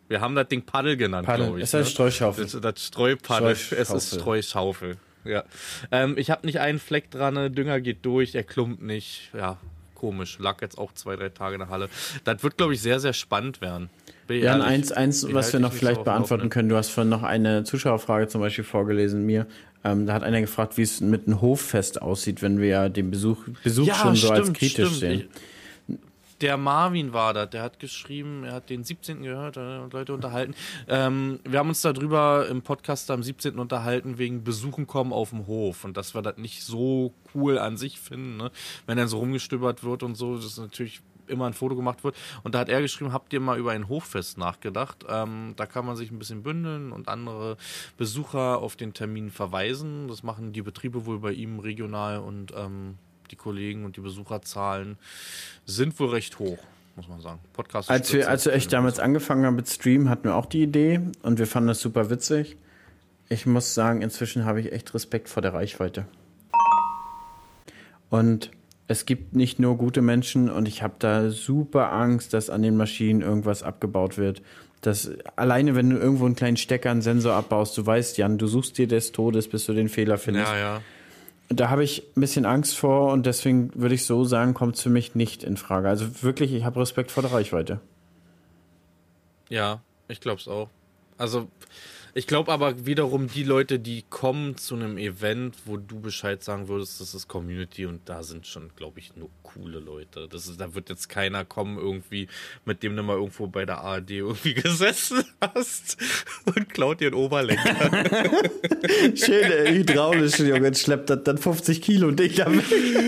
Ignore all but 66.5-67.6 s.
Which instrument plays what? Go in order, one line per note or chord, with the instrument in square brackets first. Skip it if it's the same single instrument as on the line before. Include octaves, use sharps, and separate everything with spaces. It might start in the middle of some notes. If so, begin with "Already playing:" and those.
[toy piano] A#5
C#6
A#5
D#6
B5